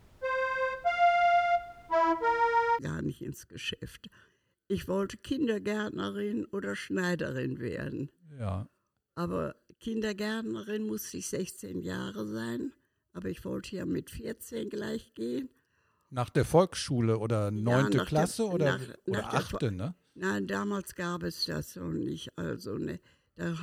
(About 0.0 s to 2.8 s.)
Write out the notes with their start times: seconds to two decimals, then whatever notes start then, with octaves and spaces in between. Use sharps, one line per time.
0.23 C5
0.86 F5
1.91 E4
2.22 A#4